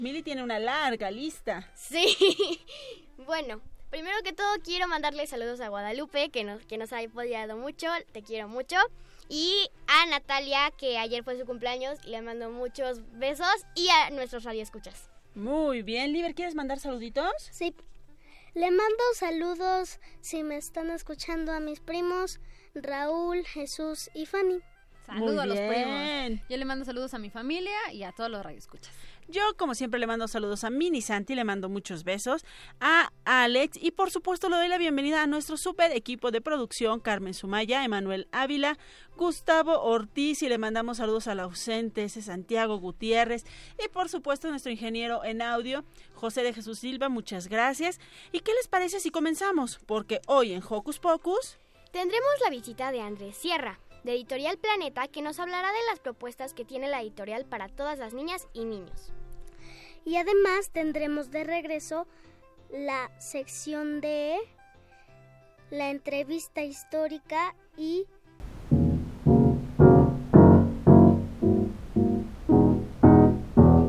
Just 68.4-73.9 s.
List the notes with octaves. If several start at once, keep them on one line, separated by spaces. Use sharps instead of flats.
E1 E2 D#3 A#3 C#4
E1 D#2 C#3 F#3 A#3
E1 D#2 C#3 F#3 A#3
F#1 F#2 D#3 A#3 E4
F#1 F#2 D#3 A#3 E4
G#2 F#3 A#3 E4
G#2 F#3 A#3 E4
E2 B2 G#3 D#4
E2 B2 G#3 D#4
E1 E2 B2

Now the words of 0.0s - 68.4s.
Mili tiene una larga lista. Sí. bueno, primero que todo quiero mandarle saludos a Guadalupe, que nos, que nos ha apoyado mucho. Te quiero mucho. Y a Natalia, que ayer fue su cumpleaños. Le mando muchos besos. Y a nuestros radioescuchas. Muy bien, Liber, ¿quieres mandar saluditos? Sí. Le mando saludos si me están escuchando a mis primos Raúl, Jesús y Fanny. Saludos a los bien. primos. Yo le mando saludos a mi familia y a todos los radioescuchas. Yo, como siempre, le mando saludos a Mini Santi, le mando muchos besos, a Alex y, por supuesto, le doy la bienvenida a nuestro super equipo de producción, Carmen Sumaya, Emanuel Ávila, Gustavo Ortiz y le mandamos saludos al ausente, ese Santiago Gutiérrez y, por supuesto, nuestro ingeniero en audio, José de Jesús Silva, muchas gracias. ¿Y qué les parece si comenzamos? Porque hoy en Hocus Pocus... Tendremos la visita de Andrés Sierra, de Editorial Planeta, que nos hablará de las propuestas que tiene la editorial para todas las niñas y niños. Y además tendremos de regreso la sección de la entrevista histórica y